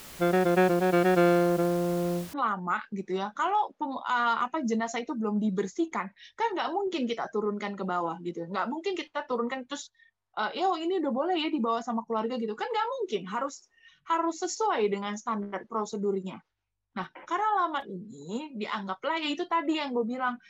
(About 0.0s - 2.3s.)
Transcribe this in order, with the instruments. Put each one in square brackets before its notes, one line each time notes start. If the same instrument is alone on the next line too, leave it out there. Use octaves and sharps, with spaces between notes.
[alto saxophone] F3
F#3
F3
F#3
F3
F#3
F3
F#3
F3
F3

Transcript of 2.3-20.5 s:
lama gitu ya. Kalau eh, apa jenazah itu belum dibersihkan, kan nggak mungkin kita turunkan ke bawah gitu. Nggak mungkin kita turunkan terus eh, ya ini udah boleh ya dibawa sama keluarga gitu. Kan nggak mungkin. Harus harus sesuai dengan standar prosedurnya. Nah, karena lama ini dianggaplah ya itu tadi yang gue bilang